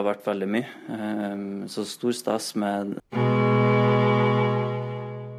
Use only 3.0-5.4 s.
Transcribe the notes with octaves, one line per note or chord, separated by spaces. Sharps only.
B2 G#3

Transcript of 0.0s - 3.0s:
har vært veldig mye. Eh, så stor stas med